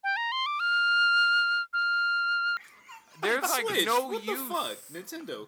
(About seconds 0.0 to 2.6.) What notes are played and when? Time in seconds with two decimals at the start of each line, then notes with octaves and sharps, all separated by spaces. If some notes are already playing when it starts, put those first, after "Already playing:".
0.04 G5
0.17 A#5
0.32 C6
0.46 D6
0.60 F6
1.73 F6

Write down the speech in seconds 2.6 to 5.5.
There's like Switch, no what use. the fuck, Nintendo.